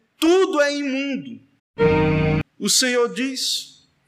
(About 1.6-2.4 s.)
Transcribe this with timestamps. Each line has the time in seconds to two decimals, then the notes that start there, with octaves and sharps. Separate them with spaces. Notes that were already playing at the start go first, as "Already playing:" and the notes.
1.79 G#1 F#2 D#3 A#4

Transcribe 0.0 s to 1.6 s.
tudo é imundo